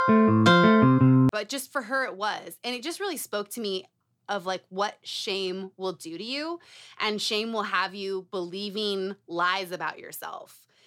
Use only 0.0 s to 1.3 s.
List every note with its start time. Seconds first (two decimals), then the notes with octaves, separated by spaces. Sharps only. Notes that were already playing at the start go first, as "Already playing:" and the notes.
Already playing: C5 F5
0.09 A3
0.28 A2
0.46 F3 C5 F5
0.64 A3
0.82 C3
1.01 C3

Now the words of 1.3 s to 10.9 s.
But just for her it was. And it just really spoke to me of like what shame will do to you. And shame will have you believing lies about yourself